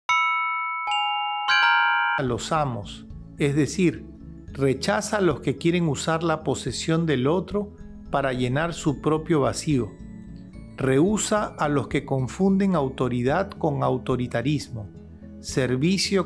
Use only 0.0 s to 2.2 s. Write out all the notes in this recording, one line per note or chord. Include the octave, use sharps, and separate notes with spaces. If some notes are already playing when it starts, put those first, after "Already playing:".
B5 E6 C#7
G#5 F7
C6 F6 G6 G#6 D7 F#7
A#5 F6